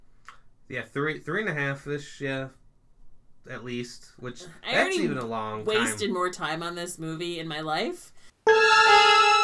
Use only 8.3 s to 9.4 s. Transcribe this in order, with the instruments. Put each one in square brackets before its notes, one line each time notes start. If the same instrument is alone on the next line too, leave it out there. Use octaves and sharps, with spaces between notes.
[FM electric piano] A4 G#6 [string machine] A5 E6 F6
[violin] G#4 [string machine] E6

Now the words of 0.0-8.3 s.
Yeah, three three and a half ish. Yeah, at least. Which I that's even a long Wasted time. more time on this movie in my life